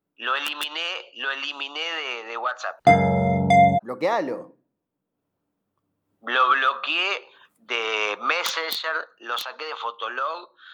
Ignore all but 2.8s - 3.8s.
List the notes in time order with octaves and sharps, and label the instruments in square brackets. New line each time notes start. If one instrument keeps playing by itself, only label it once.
[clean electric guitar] C#2 F#2 [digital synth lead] F5
[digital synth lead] F5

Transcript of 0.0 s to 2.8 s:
lo eliminé, lo eliminé de, de WhatsApp.